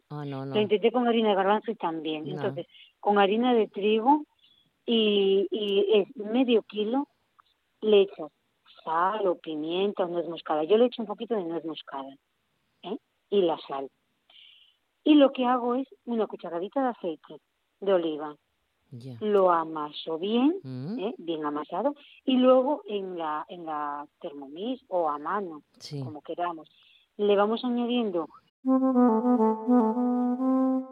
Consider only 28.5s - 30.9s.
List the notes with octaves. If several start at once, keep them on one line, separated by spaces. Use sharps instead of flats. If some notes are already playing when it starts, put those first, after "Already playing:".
C4
C4
B3
A3
B3
A3
B3
A3
B3
C4